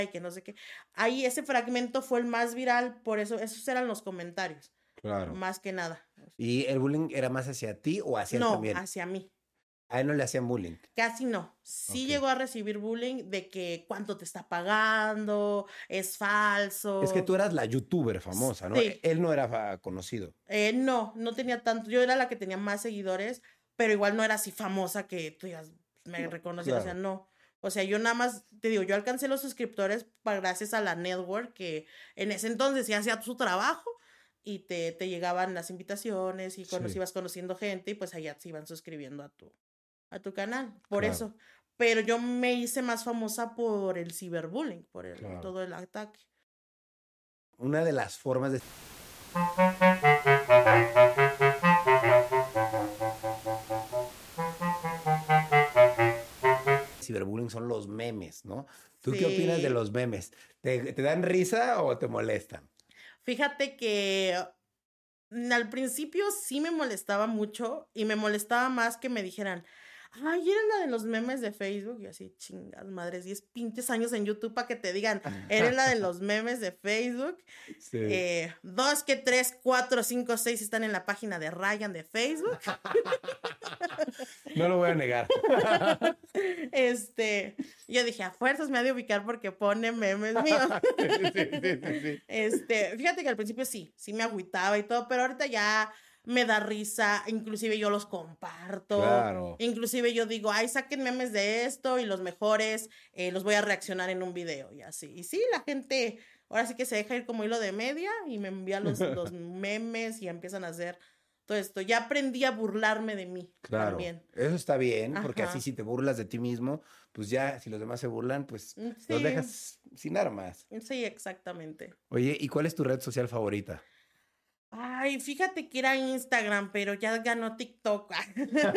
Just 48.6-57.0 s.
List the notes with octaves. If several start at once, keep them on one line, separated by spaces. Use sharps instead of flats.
F3
F#3
F#3
D3
C#3
B2
A2
A#2
B2
C#3
C#3
F3
C3
A#2
B2
C3
A2
A2
G#2
A2
A2
A2
A2
B2
E3
F3
E3
D#3
D#3
D3
B2
A#2
C3
C#3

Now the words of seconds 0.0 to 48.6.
y que no sé qué. Ahí ese fragmento fue el más viral, por eso, esos eran los comentarios. Claro. Más que nada. ¿Y el bullying era más hacia ti o hacia él también? No, hacia mí. A él no le hacían bullying. Casi no. Sí llegó a recibir bullying de que cuánto te está pagando, es falso. Es que tú eras la youtuber famosa, ¿no? Él no era conocido. Eh, no, no tenía tanto. Yo era la que tenía más seguidores, pero igual no era así famosa que tú ya me reconocías. O sea, no. O sea, yo nada más, te digo, yo alcancé los suscriptores para, gracias a la network que en ese entonces ya hacía su trabajo y te, te llegaban las invitaciones y cuando ibas conociendo gente y pues allá se iban suscribiendo a tu, a tu canal, por eso. Pero yo me hice más famosa por el ciberbullying, por el, todo el ataque. Una de las formas de